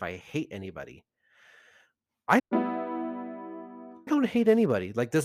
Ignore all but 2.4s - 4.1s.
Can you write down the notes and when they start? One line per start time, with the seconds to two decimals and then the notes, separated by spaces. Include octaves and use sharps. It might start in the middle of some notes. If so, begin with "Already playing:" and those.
2.51 G3 B3 E4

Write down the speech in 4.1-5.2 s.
don't hate anybody. Like this